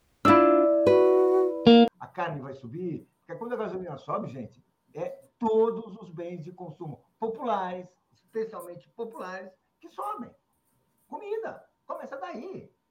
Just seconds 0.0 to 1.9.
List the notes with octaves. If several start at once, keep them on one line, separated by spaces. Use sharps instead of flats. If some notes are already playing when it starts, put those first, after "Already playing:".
D4 E4 F4 D5 E6
F#4 B4
A#3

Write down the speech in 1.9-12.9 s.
A carne vai subir, porque quando a gasolina sobe, gente, é todos os bens de consumo populares, especialmente populares, que sobem. Comida, começa daí.